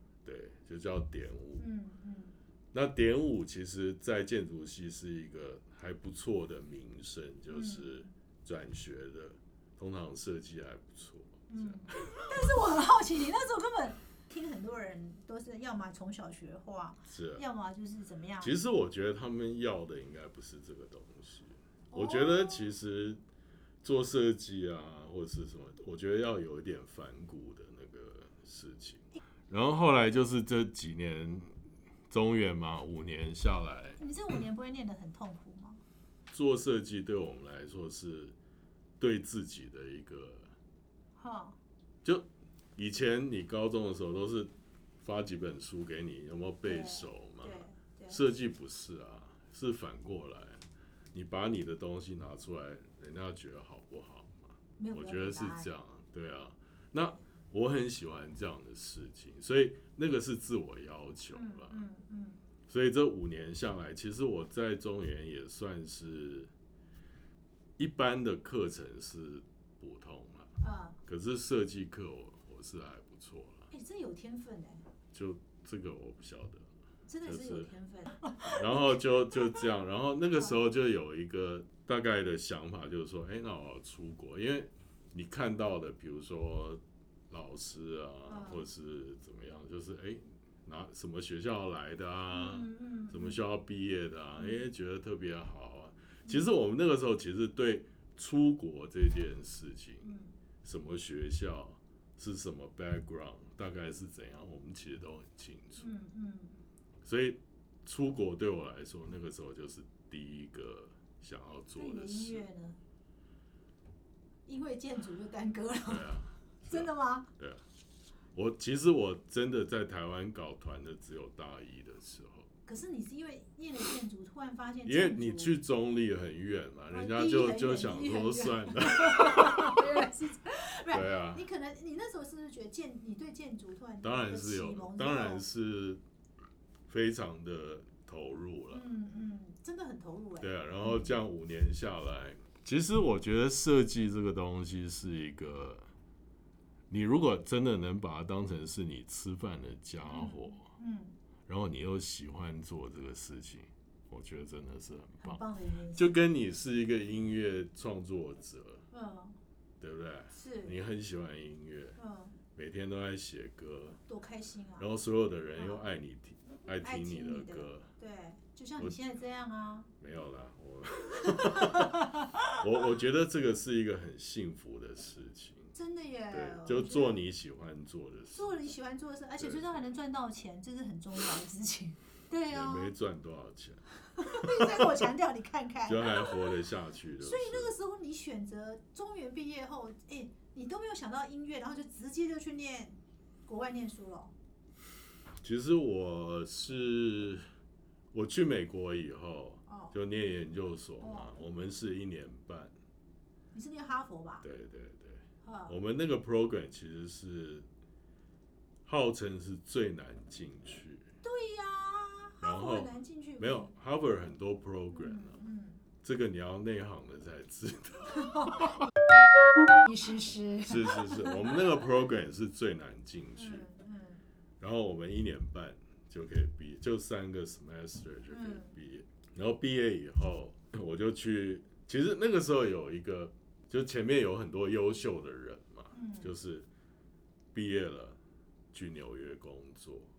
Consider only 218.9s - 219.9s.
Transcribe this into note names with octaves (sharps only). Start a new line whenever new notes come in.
D5
F#5 F6 A#6
C#5
D#4
G5 F#6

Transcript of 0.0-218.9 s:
对，就叫点五。嗯嗯。那点五其实，在建筑系是一个还不错的名声，就是转学的，通常设计还不错。嗯，但是我很好奇，你那时候根本听很多人都是要么从小学画，是，要么就是怎么样。其实我觉得他们要的应该不是这个东西。我觉得其实做设计啊，或者是什么，我觉得要有一点反骨的那个事情。然后后来就是这几年。中原嘛，五年下来，你这五年不会念得很痛苦吗？做设计对我们来说是对自己的一个，哈，就以前你高中的时候都是发几本书给你，有没有背熟嘛？设计不是啊，是反过来，你把你的东西拿出来，人家觉得好不好嘛？我觉得是这样，对啊，那。我很喜欢这样的事情，所以那个是自我要求了。嗯嗯。所以这五年下来，其实我在中原也算是一般的课程是普通了。啊。可是设计课我我是还不错了。哎，这有天分哎。就这个我不晓得。真的是有天分。然后就就这样，然后那个时候就有一个大概的想法，就是说，哎，那我要出国，因为你看到的，比如说。老师啊，或者是怎么样，就是哎，拿什么学校来的啊？什么学校毕业的啊？哎，觉得特别好啊。其实我们那个时候其实对出国这件事情，什么学校 是什么 background，大概是怎样，我们其实都很清楚。嗯嗯。所以出国对我来说，那个时候就是第一个想要做的事。音乐呢？因为建筑就耽搁了。对啊。真的吗？对啊，我其实我真的在台湾搞团的只有大一的时候。可是你是因为念了建筑，突然发现，因为你去中立很远嘛，人家就就想说算了。原来是对啊，你可能你那时候是不是觉得建，你对建筑突然当然是有，当然是非常的投入了。嗯嗯，真的很投入哎。对啊，然后这样五年下来，其实我觉得设计这个东西是一个。你如果真的能把它当成是你吃饭的家伙，嗯，然后你又喜欢做这个事情，我觉得真的是很棒，就跟你是一个音乐创作者，嗯，对不对？是，你很喜欢音乐，嗯，每天都在写歌，多开心啊！然后所有的人又爱你听，爱听你的歌，对，就像你现在这样啊。没有啦，我，我我觉得这个是一个很幸福的事情。真的耶！对，就做你喜欢做的事，做你喜欢做的事，而且最重要还能赚到钱，这是很重要的事情。对啊，没赚多少钱，你在跟我强调，你看看，就还活得下去的。所以那个时候你选择中原毕业后，哎，你都没有想到音乐，然后就直接就去念国外念书了。其实我是我去美国以后，就念研究所嘛，我们是一年半。你是念哈佛吧？对对对。我们那个 program 其实是 号称是最难进去。对呀，哈佛难进去。没有，Harvard 很多 program 啊，嗯，这个你要内行的才知道。